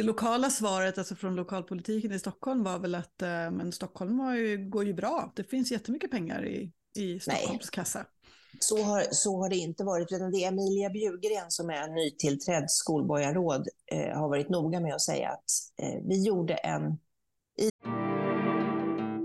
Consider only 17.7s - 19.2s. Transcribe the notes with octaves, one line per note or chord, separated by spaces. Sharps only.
A#2 D3 G3 A#3 E4 G4
A2
G2
A2